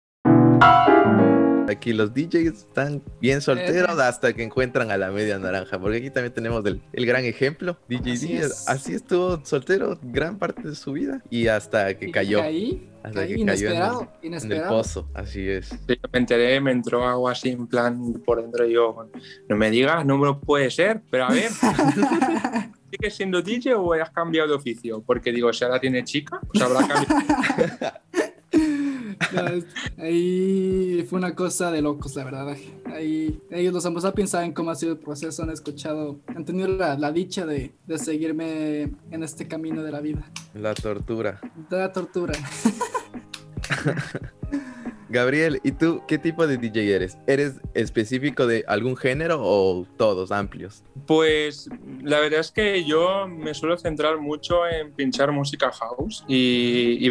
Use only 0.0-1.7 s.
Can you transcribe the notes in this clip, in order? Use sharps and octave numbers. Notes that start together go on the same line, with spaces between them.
B2 D3 E3
F5 F#5 B5 C#6 E6 F6
E4 F4 G4 G#4 D#5
A2 G3
E3 A#3 C#4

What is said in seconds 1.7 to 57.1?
Aquí los DJs están bien solteros Eh. hasta que encuentran a la media naranja. Porque aquí también tenemos el, el gran ejemplo. DJ Así D, es. así estuvo soltero gran parte de su vida. Y hasta que Y cayó. Caí, Hasta caí que cayó en inesperado, el, en el inesperado. pozo. Así es. Yo me enteré, me entró algo así en plan por dentro y yo, no me digas, no me lo puede ser, pero a ver, ¿sigues siendo DJ o has cambiado de oficio? Porque digo, si ahora tiene chica, pues habrá cambiado. No, ahí fue una cosa de locos, la verdad. Ahí ellos los ambos sapiens saben cómo ha sido el proceso, han escuchado, han tenido la, la dicha de, de seguirme en este camino de la vida. La tortura. De la tortura. Gabriel, ¿y tú qué tipo de DJ eres? ¿Eres específico de algún género o todos amplios? Pues la verdad es que yo me suelo centrar mucho en pinchar música house y, y